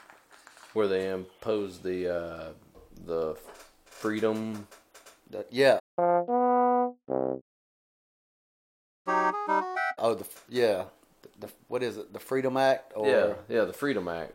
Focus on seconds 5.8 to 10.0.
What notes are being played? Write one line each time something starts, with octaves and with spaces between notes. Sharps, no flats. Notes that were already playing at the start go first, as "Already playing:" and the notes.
F3
B3
C2
F#3 D#4 G4 C#5
G#4
G3 D#4
F#4
E5 F#5 G5